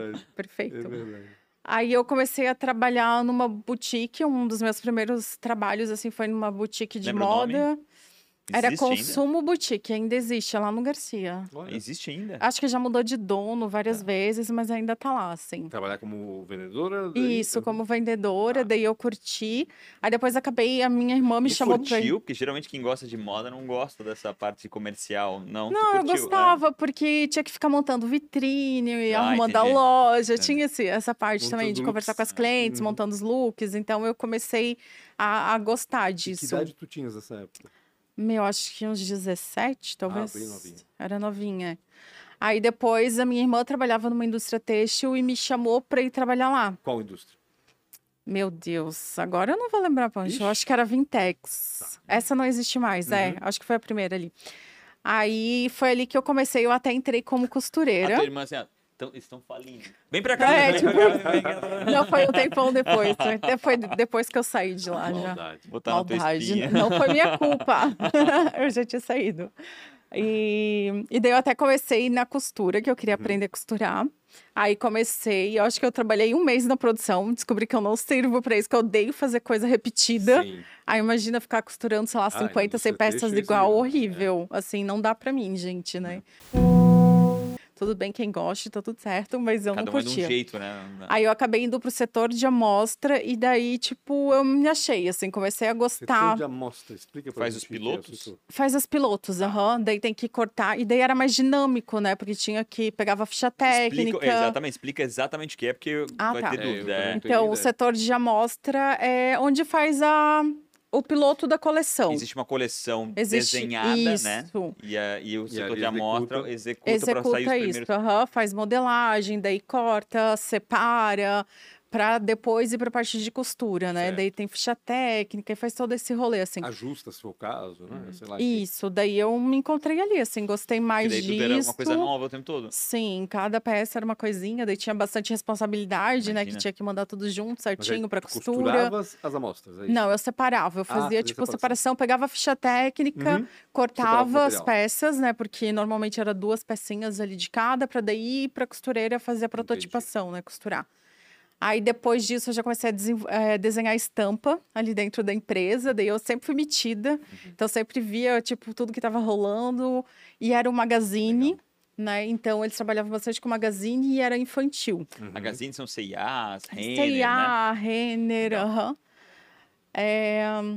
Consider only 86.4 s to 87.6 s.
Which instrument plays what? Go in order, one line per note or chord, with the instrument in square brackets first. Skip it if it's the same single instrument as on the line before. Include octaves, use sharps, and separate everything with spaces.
[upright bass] A#2 F3 [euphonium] B3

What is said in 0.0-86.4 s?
verdade. É Perfeito. verdade. Aí eu comecei a trabalhar numa boutique, um dos meus primeiros trabalhos, assim, foi numa boutique de Lembra o nome? Era Existe ainda? Consumo Boutique, ainda existe, é lá no Garcia. Olha, Existe ainda. Acho que já mudou de dono É. várias vezes, mas ainda tá lá, assim. trabalhar como vendedora? daí- Isso, como vendedora, daí eu curti. Aí depois acabei, a minha irmã me Tu chamou pra. curtiu? Porque geralmente quem gosta de moda não gosta dessa parte comercial. Não, Não, eu curtiu, né? gostava, porque tinha que ficar montando vitrine, e Ah, arrumando entendi. a loja. Entendi. Tinha esse, essa parte Montando também de conversar com looks. as clientes, Uhum. montando os looks. Então eu comecei a, a gostar E Que disso. idade tu tinhas nessa época? Meu, acho que uns 17, talvez. Ah, bem novinha. Era novinha. Aí depois a minha irmã trabalhava numa indústria têxtil e me chamou pra ir trabalhar lá. Qual indústria? Meu Deus, agora eu não vou lembrar. Ixi. Eu acho que era Vintex. Essa não existe mais, é. Acho que foi a primeira ali. Aí foi ali que eu comecei, eu até entrei como A costureira. tua irmã assim, ó, tão- estão falindo. Vem pra cá. É, tipo, cá, vem cá. Não foi um tempão depois. Até foi depois que eu saí de lá já. Maldade. Botar na tua Maldade. espinha. Não foi minha culpa. eu já tinha saído. E, e daí eu até comecei na costura, que eu Uhum. queria aprender a costurar. Aí comecei, eu acho que eu trabalhei um mês na produção, descobri que eu não sirvo pra isso, que eu odeio fazer coisa repetida. Sim. Aí imagina ficar costurando, sei lá, Ah, 50, 100 indústria peças é igual, né? horrível. Assim, não dá pra mim, gente, né?